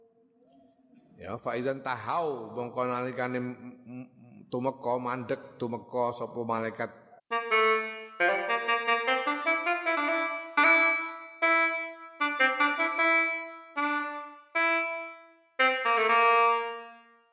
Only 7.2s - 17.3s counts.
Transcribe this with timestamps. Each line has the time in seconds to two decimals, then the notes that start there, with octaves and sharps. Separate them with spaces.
7.31 A#3
7.51 A3
8.20 F3
8.29 G3
8.49 A#3
8.68 A#3
8.88 A#3
9.08 C4
9.27 D4
9.46 E4
9.66 F4
9.86 E4
9.97 D4
10.08 E4
10.57 D4
10.64 E4
11.42 E4
12.20 D4
12.40 C4
12.60 D4
12.79 E4
12.99 E4
13.77 D4
14.55 E4
15.59 C4
15.85 A#3
15.97 A3
16.09 A#3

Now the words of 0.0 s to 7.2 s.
Ya faizan tahau mongko nalikane tumeka mandek tumeka sapa malaikat